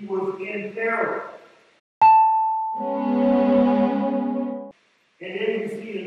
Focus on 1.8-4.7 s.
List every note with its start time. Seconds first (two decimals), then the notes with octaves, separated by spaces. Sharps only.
2.02 A5
2.77 G#3 B3 C#4